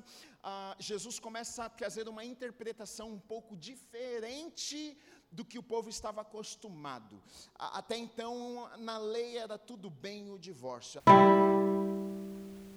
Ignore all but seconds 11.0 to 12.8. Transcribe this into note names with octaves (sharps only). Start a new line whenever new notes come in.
G3 E4